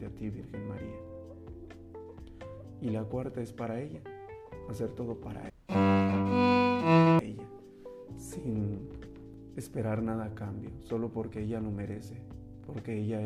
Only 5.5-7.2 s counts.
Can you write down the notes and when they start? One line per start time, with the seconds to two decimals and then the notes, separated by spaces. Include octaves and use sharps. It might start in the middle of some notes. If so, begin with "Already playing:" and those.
5.70 G2
6.29 B3
6.84 E3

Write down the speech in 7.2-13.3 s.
ella, sin esperar nada a cambio, solo porque ella lo merece, porque ella